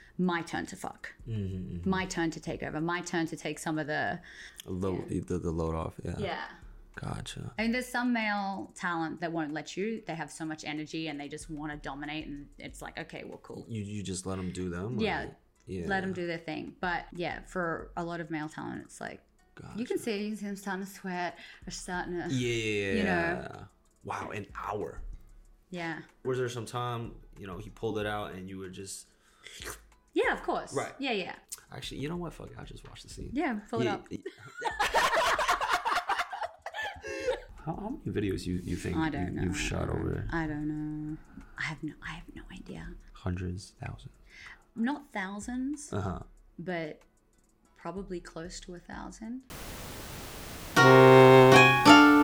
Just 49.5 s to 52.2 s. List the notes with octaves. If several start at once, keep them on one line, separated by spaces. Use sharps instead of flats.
C3 F#4 A#4
F#4 G5 G#5
D4 A4 F5